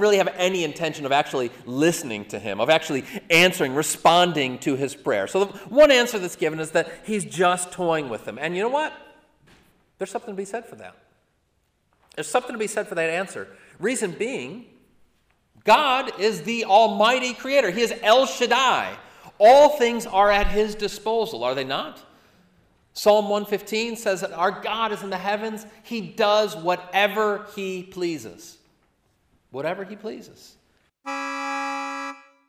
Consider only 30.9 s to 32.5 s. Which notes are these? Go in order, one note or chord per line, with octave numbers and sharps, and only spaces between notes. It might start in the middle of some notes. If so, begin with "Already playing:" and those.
C#4 G#5 B5 D6 E6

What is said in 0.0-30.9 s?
really have any intention of actually listening to him, of actually answering, responding to his prayer. So the one answer that's given is that he's just toying with him. And you know what? There's something to be said for that. There's something to be said for that answer. Reason being, God is the Almighty Creator. He is El Shaddai. All things are at his disposal, are they not? Psalm 115 says that our God is in the heavens. He does whatever he pleases. Whatever he pleases.